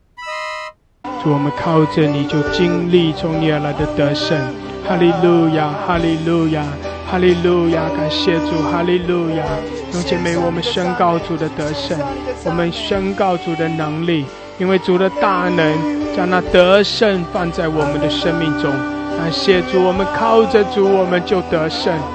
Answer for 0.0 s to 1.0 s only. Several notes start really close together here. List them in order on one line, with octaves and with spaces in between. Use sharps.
B5 E6 D#5 C6